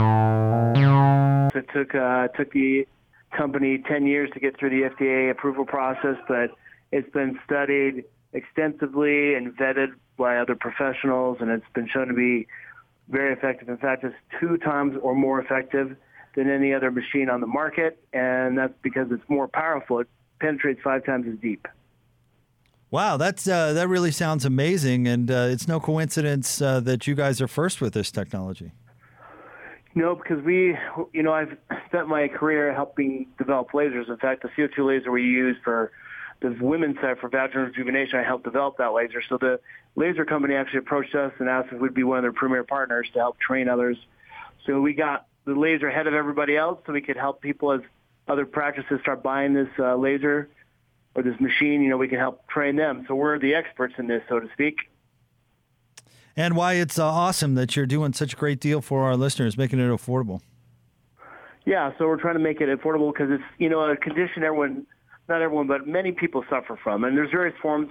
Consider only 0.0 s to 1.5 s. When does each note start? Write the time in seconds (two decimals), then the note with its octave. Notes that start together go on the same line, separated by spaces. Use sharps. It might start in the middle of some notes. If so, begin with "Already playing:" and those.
Already playing: A2
0.52 A#2
0.75 C#3